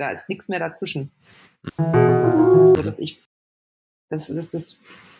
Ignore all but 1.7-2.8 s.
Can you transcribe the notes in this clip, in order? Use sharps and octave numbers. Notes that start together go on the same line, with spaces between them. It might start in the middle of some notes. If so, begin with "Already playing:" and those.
E3
B2 G#4
B2
A#2 E4
D#4
A#2
F#4
E3